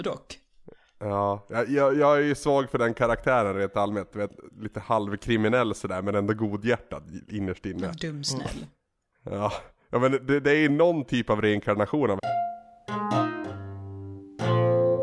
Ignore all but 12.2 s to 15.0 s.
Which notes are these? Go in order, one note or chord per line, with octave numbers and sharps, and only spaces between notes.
F5
G#3
D#4 F4 E5
G2
F2 A#2 F3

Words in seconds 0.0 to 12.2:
dock. Ja, jag, jag är ju svag för den karaktären rent allmänt. Vet, lite halvkriminell sådär, men ändå godhjärtad innerst inne. Dumsnäll. Ja, ja men det, det är någon typ av reinkarnation av